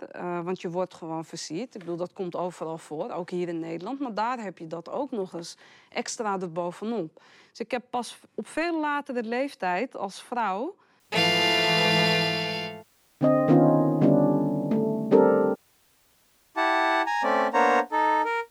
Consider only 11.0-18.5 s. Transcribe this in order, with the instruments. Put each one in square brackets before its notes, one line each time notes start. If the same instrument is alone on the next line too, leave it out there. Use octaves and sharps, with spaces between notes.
[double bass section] G#2 E3 F3 [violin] A3 F5
[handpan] D3 C4 D#5
D#3 B3 C#4 D#4 F4
D3 G3 B3 C#4 D4 E4
A3
G3 C4 D4 G4 A4 A#4
[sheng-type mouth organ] E4 G4 F#5 A5
G#5 A#5
A3 C4 C#4 D5
A#3 B3 D4 C5 C#5 A#5
D#4 A4
A#4